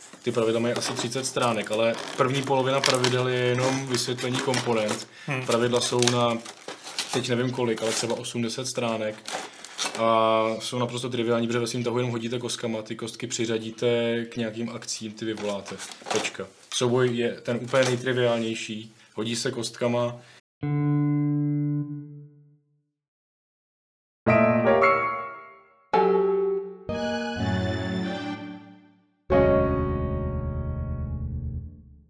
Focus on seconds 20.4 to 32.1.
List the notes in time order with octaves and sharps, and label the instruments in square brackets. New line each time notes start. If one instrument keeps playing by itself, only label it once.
[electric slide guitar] D3
[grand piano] A#2 A3 D#5 E5 D#6 D7
G4 A#4 C#5 F5
C#6 E6 F6 C7 C#7
[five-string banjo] F#3 F#4 G4 A4 G#5
[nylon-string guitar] A#3 D#5 [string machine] G#5 F#6
[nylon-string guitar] F#2 C#4 [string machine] A2 F#3 A6
[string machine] D4 G5
[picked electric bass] E1 D2 G#3 [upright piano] F#3 C#4 D#5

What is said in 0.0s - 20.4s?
Ty pravidla mají asi 30 stránek, ale první polovina pravidel je jenom vysvětlení komponent. Pravidla jsou na, teď nevím kolik, ale třeba 80 stránek. A jsou naprosto triviální, protože ve svým tahu jenom hodíte kostkama, ty kostky přiřadíte k nějakým akcím, ty vyvoláte. Tečka. Souboj je ten úplně nejtriviálnější, hodí se kostkama